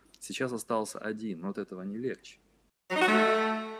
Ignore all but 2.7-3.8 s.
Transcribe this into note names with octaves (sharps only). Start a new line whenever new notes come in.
F#3
D#4
F#4
A3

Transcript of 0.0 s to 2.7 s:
Сейчас остался один, но от этого не легче.